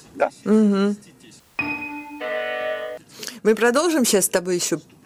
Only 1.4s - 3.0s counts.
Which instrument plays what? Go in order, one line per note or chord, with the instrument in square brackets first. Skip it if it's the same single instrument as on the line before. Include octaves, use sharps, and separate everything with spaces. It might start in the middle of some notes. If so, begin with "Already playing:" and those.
[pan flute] D4 [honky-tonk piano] D#7
[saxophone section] D3 B3 [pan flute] D#5